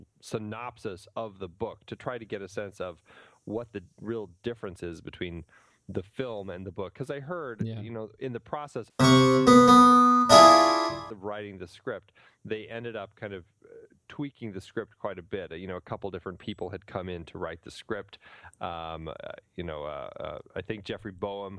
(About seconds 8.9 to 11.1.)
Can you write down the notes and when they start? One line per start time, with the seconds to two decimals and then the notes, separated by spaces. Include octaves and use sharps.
9.00 C3 C#6
9.47 B3
9.68 B3
10.30 D4 E4 F4 G#4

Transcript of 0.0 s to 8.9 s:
synopsis of the book to try to get a sense of what the real difference is between the film and the book. Because I heard, Yeah. you know, in the process